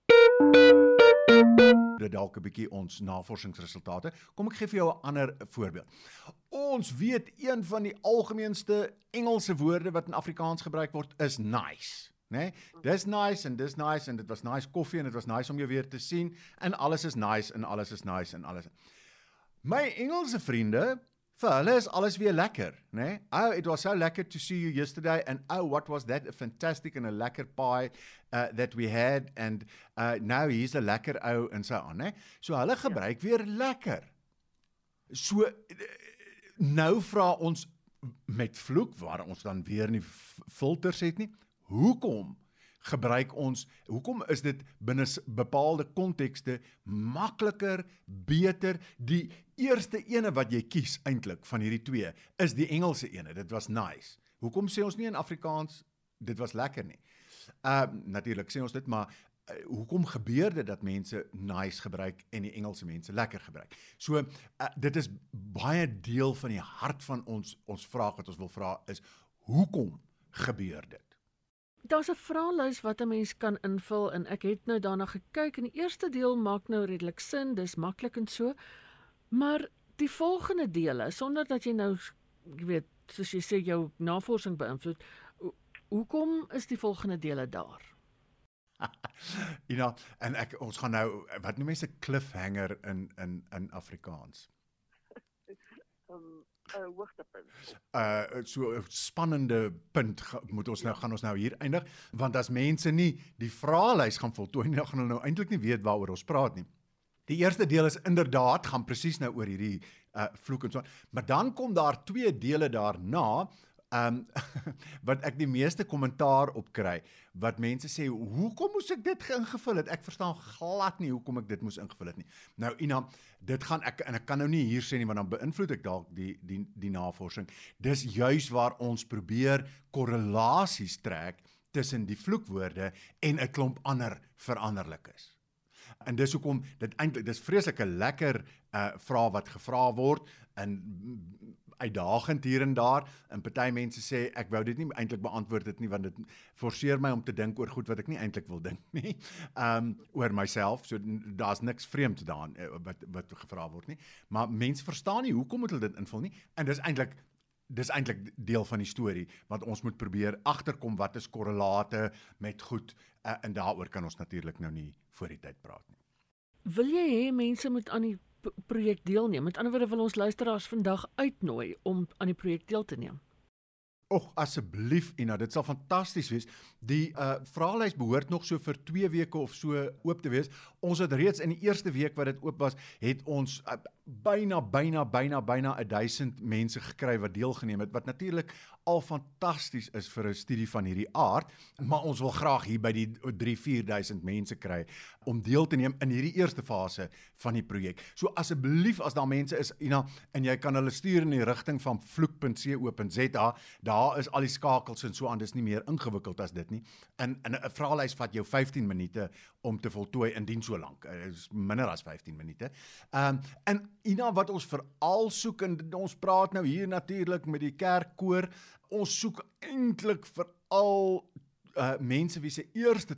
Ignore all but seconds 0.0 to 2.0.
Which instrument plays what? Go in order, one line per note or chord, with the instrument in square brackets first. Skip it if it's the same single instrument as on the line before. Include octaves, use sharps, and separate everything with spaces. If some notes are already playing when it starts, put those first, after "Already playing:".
[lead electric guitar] A#4 [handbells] B4
[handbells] D4
[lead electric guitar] B4
[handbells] B4
[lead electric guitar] A#4 [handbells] D5
[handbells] A#3 [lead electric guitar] A#4
[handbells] A#4 [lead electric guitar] B4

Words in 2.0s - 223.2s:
dit dalk 'n bietjie ons navorsingsresultate. Kom ek gee vir jou 'n ander voorbeeld. Ons weet een van die algemeenste Engelse woorde wat in Afrikaans gebruik word is nice. Nee, dis nice en dis nice en dit was nice koffie en dit was nice om jou weer te sien en alles is nice en alles is nice en alles. My Engelse vriende vir hulle is alles weer lekker, né? Nee? Oh, it was so lekker to see you yesterday and oh, what was that a fantastic and a lekker pie uh, that we had and uh, now he's a lekker ou en so aan, né? So hulle gebruik ja. weer lekker. So nou vra ons met vloek waar ons dan weer nie filters het nie. Hoekom gebruik ons hoekom is dit binne bepaalde kontekste makliker, beter die eerste ene wat jy kies eintlik van hierdie twee is die Engelse ene. Dit was nice. Hoekom sê ons nie in Afrikaans dit was lekker nie? Ehm uh, natuurlik sê ons dit maar uh, hoekom gebeur dit dat mense nice gebruik en die Engelse mense lekker gebruik? So uh, dit is baie deel van die hart van ons ons vraag wat ons wil vra is hoekom gebeur dit? Daar's 'n vraelys wat 'n mens kan invul en ek het nou daarna gekyk en die eerste deel maak nou redelik sin, dis maklik en so. Maar die volgende dele sonder dat jy nou jy weet soos jy sê jou navorsing beïnvloed, hoekom is die volgende dele daar? you know, en ek ons gaan nou wat noem mense cliffhanger in in in Afrikaans. um 'n hoogtepunt. Uh so 'n spannende punt moet ons nou gaan ons nou hier eindig want as mense nie die vraelys gaan voltooi nie, dan gaan hulle nou eintlik nie weet waaroor ons praat nie. Die eerste deel is inderdaad gaan presies nou oor hierdie uh vloek en so. Maar dan kom daar twee dele daarna um wat ek die meeste kommentaar op kry wat mense sê hoekom moes ek dit ingevul het? Ek verstaan glad nie hoekom ek dit moes ingevul het nie. Nou Ina dit gaan ek en ek kan nou nie hier sê nie want dan beïnvloed ek dalk die die die navorsing. Dis juis waar ons probeer korrelasies trek tussen die vloekwoorde en 'n klomp ander veranderlikes En dis hoekom dit eintlik dis vreeslike lekker uh vrae wat gevra word en uitdagend hier en daar. En party mense sê ek wou dit nie eintlik beantwoord het nie want dit forceer my om te dink oor goed wat ek nie eintlik wil dink nie. Um oor myself. So daar's niks vreemd daarin uh, wat wat gevra word nie. Maar mense verstaan nie hoekom moet hulle dit invul nie. En dis eintlik dis eintlik deel van die storie want ons moet probeer agterkom wat is korrelate met goed uh, en daaroor kan ons natuurlik nou nie voor die tyd praat nie. Wil jy hê mense moet aan die projek deelneem? Met ander woorde wil ons luisteraars vandag uitnooi om aan die projek deel te neem. Och asseblief Ina, dit sal fantasties wees. Die uh vraelys behoort nog so vir 2 weke of so oop te wees. Ons het reeds in die eerste week wat dit oop was, het ons uh, byna byna byna byna 1000 mense gekry wat deelgeneem het wat natuurlik al fantasties is vir 'n studie van hierdie aard maar ons wil graag hier by die 3-4000 mense kry om deel te neem in hierdie eerste fase van die projek. So asseblief as daar mense is Ina en jy kan hulle stuur in die rigting van vloek.co.za daar is al die skakels en so aan dis nie meer ingewikkeld as dit nie. In 'n vraelys vat jou 15 minute om te voltooi indien so lank. Dit is minder as 15 minute. Ehm um, en Ina wat ons veral soek en ons praat nou hier natuurlik met die kerkkoor. Ons soek eintlik veral uh mense wie se eerste